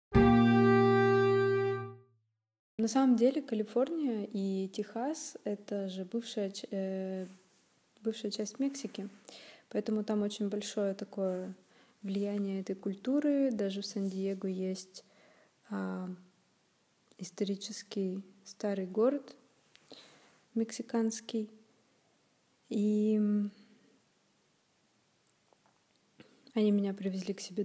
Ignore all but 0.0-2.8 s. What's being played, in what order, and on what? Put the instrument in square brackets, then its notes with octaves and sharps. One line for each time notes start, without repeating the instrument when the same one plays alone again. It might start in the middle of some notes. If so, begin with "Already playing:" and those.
[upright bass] A#2 [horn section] G4